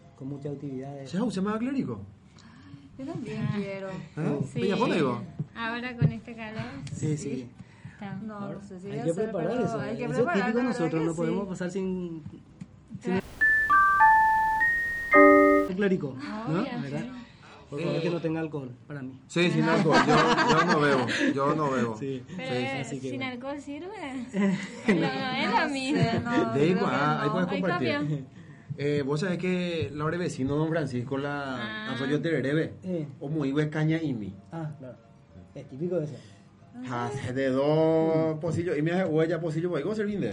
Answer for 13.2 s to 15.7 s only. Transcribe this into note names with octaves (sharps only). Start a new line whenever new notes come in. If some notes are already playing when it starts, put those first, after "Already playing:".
A6
D6 G6
A5 A6
A#6
D4 G4 D5 D#6 A#6 C7